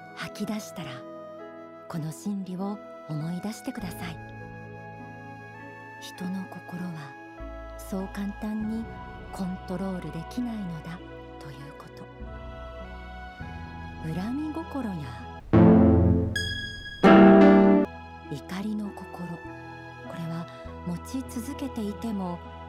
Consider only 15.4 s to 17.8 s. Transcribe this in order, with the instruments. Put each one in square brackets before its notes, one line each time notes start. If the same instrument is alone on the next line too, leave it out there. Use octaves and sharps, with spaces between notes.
[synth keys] F2 A2
G#6
[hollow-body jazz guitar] G3 A#3 E4
[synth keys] D4